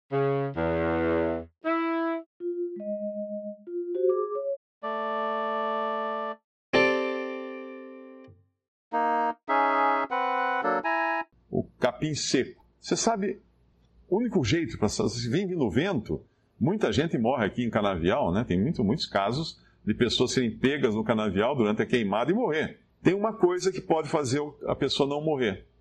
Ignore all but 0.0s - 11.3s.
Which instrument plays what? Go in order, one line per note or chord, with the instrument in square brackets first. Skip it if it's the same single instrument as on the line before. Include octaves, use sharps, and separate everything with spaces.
[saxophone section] C#3
E2
E4
[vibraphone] F4
G#3 D#5
F4
F#4 G4 C5
G#4 D6
C#5
[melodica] A3 D5
[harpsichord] C4 G4 A4 D5
[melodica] A#3 D#4
C#4 D#4 G#4 E5
C4 B4 F#5
F#3 A#3 D4 A4
E4 G#5 A#5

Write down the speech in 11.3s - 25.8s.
o capim seco, você sabe, o único jeito para se vem vindo vento, muita gente morre aqui em canavial, né? Tem muito, muitos casos de pessoas serem pegas no canavial durante a queimada e morrer. Tem uma coisa que pode fazer a pessoa não morrer.